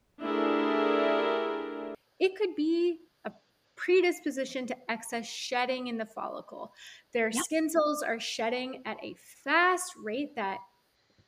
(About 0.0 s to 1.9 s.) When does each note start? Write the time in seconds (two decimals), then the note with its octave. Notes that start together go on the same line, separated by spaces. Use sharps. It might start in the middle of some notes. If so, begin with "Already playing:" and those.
0.25 A3 D4 E4 G4 G#4 A#4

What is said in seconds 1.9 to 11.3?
it could be predisposition to excess shedding in the follicle. Their Yep. skin cells are shedding at a fast rate that